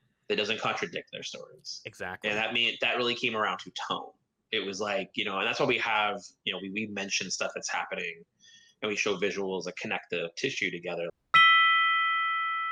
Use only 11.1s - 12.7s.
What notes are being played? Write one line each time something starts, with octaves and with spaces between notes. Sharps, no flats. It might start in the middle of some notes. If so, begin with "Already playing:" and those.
E6 B6 D#7 G7